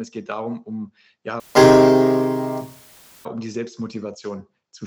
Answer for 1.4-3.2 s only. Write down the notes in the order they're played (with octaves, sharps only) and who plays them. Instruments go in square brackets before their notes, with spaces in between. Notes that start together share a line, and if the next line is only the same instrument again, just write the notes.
[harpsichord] C3 D#3 G#3